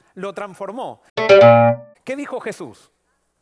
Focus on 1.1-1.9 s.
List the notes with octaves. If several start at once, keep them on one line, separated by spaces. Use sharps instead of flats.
A3
G3
A#2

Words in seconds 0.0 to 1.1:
lo transformó.